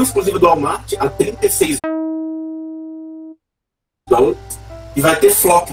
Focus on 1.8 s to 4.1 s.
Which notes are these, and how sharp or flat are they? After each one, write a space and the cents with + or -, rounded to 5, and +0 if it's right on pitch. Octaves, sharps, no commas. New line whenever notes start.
D#4 +40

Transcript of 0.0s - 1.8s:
exclusiva do Walmart, a 36